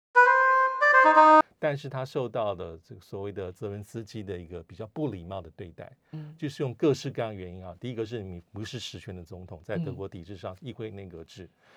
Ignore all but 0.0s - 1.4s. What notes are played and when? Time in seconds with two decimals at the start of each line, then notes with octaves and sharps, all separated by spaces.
0.16 B4
0.26 C5
0.81 D5
0.93 C5
1.04 D#4
1.16 D#4